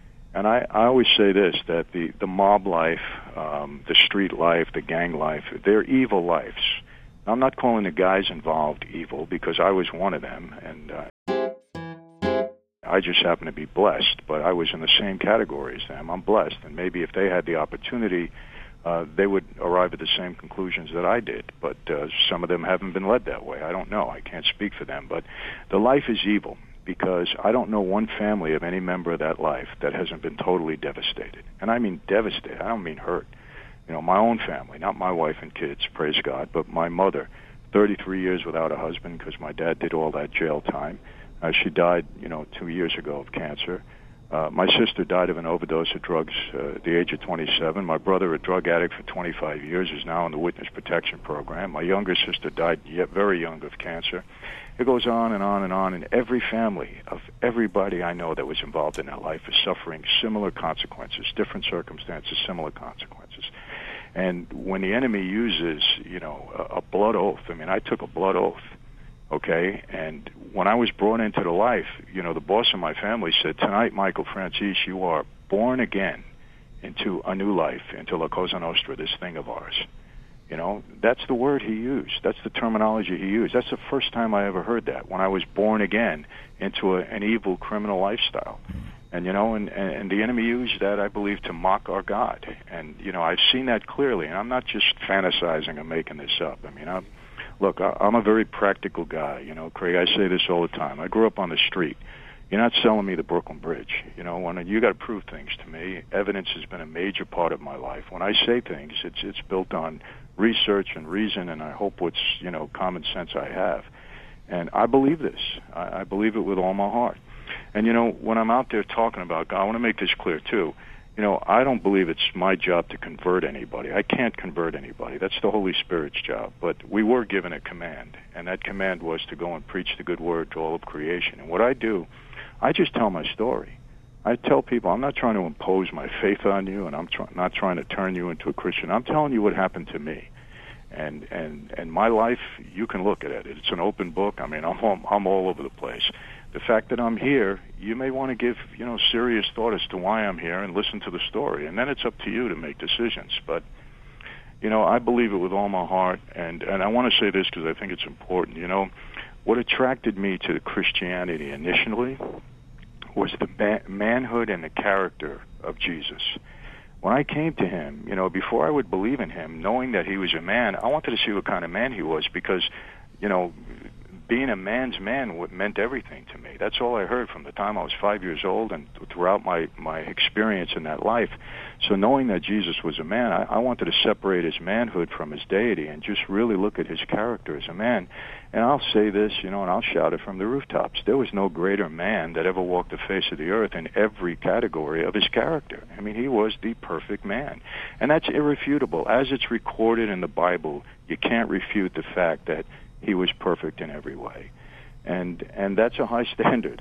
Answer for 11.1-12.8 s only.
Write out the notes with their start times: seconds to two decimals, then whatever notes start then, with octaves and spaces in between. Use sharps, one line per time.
11.28 G#3 C4 E4 G4
11.75 E3
12.22 G#3 C4 E4 G4